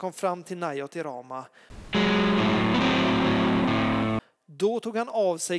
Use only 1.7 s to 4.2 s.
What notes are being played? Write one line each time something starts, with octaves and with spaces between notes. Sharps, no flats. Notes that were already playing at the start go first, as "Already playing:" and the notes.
F#3 G#3
A2
B3
F#3 C4
A2
A2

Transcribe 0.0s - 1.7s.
kom fram till Najot i Rama.